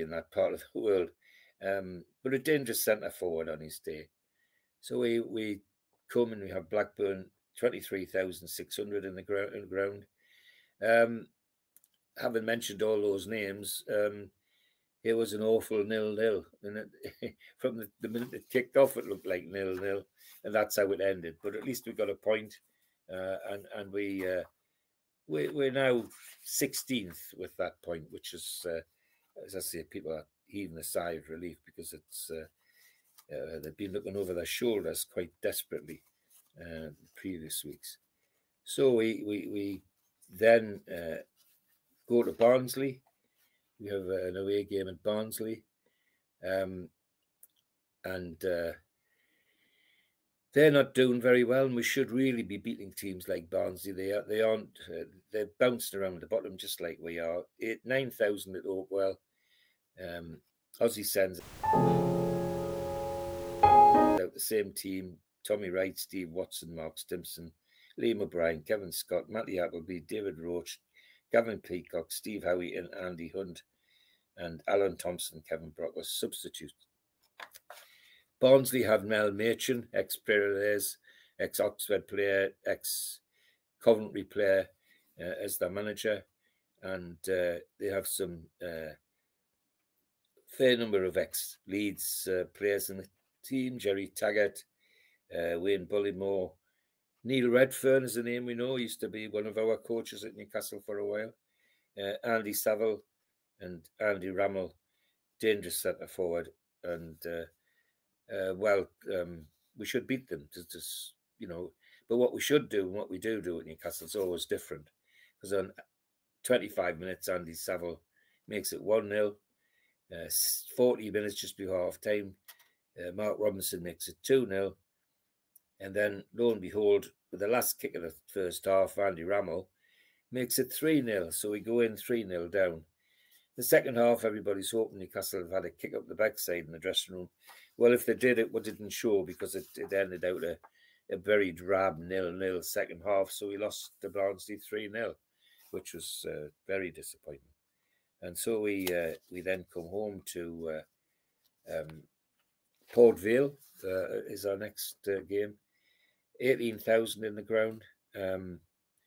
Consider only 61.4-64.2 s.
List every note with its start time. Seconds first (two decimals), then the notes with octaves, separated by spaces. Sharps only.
61.63 A5
61.73 F1 F2 C#3 F3 A3 G#4 G#5
63.63 G#4 G#5
63.94 D#4 D#5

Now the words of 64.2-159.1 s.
out the same team: Tommy Wright, Steve Watson, Mark Stimson, Liam O'Brien, Kevin Scott, Matty Appleby, David Roche, Gavin Peacock, Steve Howie, and Andy Hunt and Alan Thompson, Kevin Brock was substitute. Barnsley have Mel Machin, ex Piraeus, ex Oxford player, ex Coventry player, uh, as their manager, and uh, they have some uh, fair number of ex Leeds uh, players in the team. Gerry Taggart, uh, Wayne Bullimore, Neil Redfearn is a name we know. Used to be one of our coaches at Newcastle for a while. Uh, Andy Saville, and Andy Rammell, dangerous centre forward, and well, um, we should beat them. Just, you know, but what we should do and what we do do at Newcastle is always different, because on 25 minutes, Andy Saville makes it one 0 uh, 40 minutes just before half time, uh, Mark Robinson makes it 2 0. And then, lo and behold, with the last kick of the first half, Andy Rammell makes it 3 0. So we go in 3 0 down. The second half, everybody's hoping Newcastle have had a kick up the backside in the dressing room. Well, if they did, it didn't show because it, it ended out a, a very drab nil-nil second half. So we lost to Barnsley 3-0, which was uh, very disappointing. And so we uh, we then come home to uh, um, Port Vale uh, is our next uh, game. 18,000 in the ground. Um,